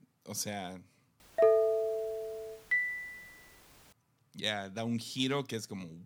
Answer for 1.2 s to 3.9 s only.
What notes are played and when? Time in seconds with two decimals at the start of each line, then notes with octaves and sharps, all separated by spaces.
1.38 A4 E5
2.71 B6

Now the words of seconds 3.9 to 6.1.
ya da un giro que es como,